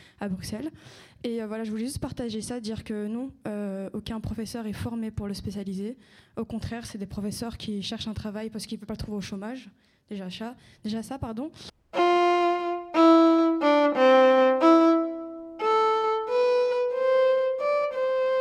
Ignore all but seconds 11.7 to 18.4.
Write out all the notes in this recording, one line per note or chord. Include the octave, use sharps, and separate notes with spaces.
F4
E4
D4
C4
E4
A4
B4
C5
D5
C5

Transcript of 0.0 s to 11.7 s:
à Bruxelles. Et voilà, je voulais juste partager ça, dire que non, aucun professeur est formé pour le spécialiser. Au contraire, c'est des professeurs qui cherchent un travail parce qu'ils ne peuvent pas le trouver au chômage déjà ça, déjà ça pardon,